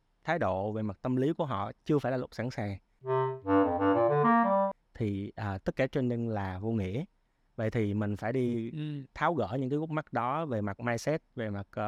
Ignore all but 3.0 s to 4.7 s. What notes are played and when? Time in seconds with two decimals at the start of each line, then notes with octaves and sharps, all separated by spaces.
3.04 C3
3.45 G2
3.64 F2
3.79 G2
3.94 A#2
4.09 D3
4.24 A#3
4.44 G3